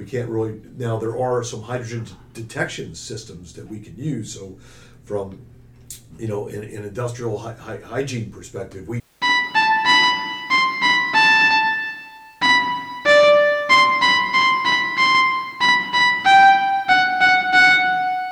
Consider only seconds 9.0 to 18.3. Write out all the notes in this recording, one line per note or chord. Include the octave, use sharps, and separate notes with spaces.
B5
A5
B5
C6
B5
A5
B5
D5
C6
B5
C6
B5
C6
B5
B5
G5
F#5
F#5
F#5